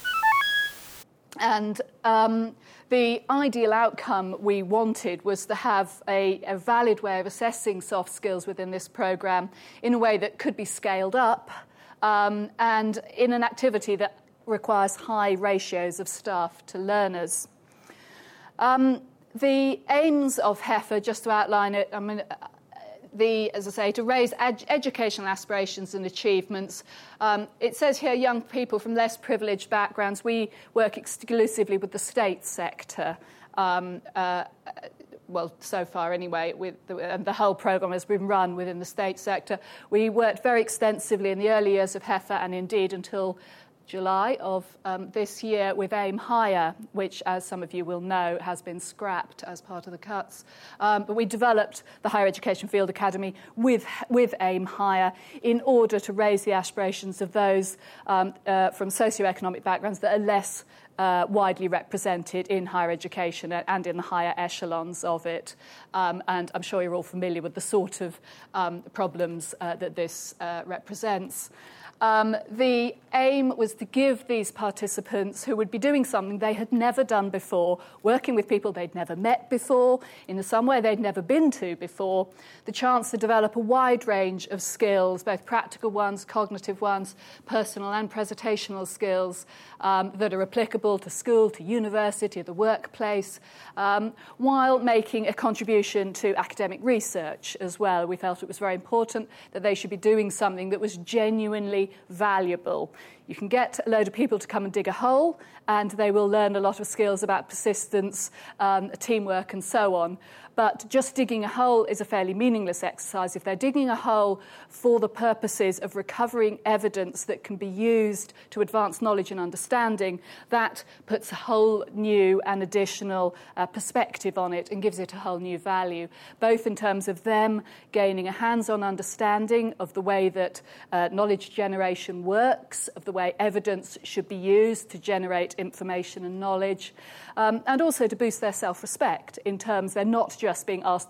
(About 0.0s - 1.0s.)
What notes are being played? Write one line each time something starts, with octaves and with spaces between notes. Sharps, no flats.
F#6
E6
A5
C#6
G#6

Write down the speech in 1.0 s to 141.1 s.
and um, the ideal outcome we wanted was to have a, a, valid way of assessing soft skills within this program in a way that could be scaled up um, and in an activity that requires high ratios of staff to learners. Um, the aims of HEFA, just to outline it, I mean, uh, the, as I say, to raise ed- educational aspirations and achievements. Um, it says here young people from less privileged backgrounds. We work exclusively with the state sector. Um, uh, well, so far anyway, the, and the whole programme has been run within the state sector. We worked very extensively in the early years of HEFA and indeed until July of um, this year with Aim Higher, which, as some of you will know, has been scrapped as part of the cuts. Um, but we developed the Higher Education Field Academy with, with Aim Higher in order to raise the aspirations of those um, uh, from socioeconomic backgrounds that are less uh, widely represented in higher education and in the higher echelons of it. Um, and I'm sure you're all familiar with the sort of um, problems uh, that this uh, represents. Um, the aim was to give these participants who would be doing something they had never done before, working with people they'd never met before, in a somewhere they'd never been to before, the chance to develop a wide range of skills, both practical ones, cognitive ones, personal and presentational skills um, that are applicable to school, to university, the workplace, um, while making a contribution to academic research as well. We felt it was very important that they should be doing something that was genuinely valuable. You can get a load of people to come and dig a hole, and they will learn a lot of skills about persistence, um, teamwork, and so on. But just digging a hole is a fairly meaningless exercise. If they're digging a hole for the purposes of recovering evidence that can be used to advance knowledge and understanding, that puts a whole new and additional uh, perspective on it and gives it a whole new value, both in terms of them gaining a hands on understanding of the way that uh, knowledge generation works, of the way evidence should be used to generate information and knowledge, um, and also to boost their self respect in terms they're not just being asked